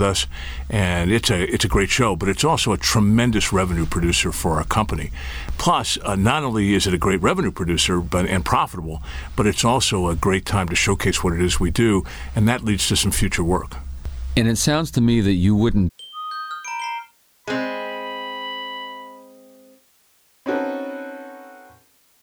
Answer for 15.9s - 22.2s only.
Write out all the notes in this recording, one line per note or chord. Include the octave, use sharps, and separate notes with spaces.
G7
D#6
G6
F6
A#5 B5 D7
A#5 C7 G7
G#3 C4 B5
C4 C#4 D#4 F#4 A4 B4